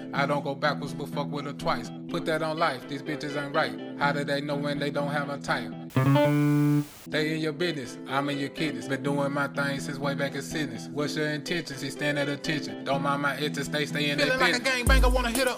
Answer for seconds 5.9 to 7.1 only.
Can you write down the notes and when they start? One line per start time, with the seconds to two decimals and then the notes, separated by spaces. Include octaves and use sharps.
5.96 C3
6.06 C#3
6.15 D4
6.25 D3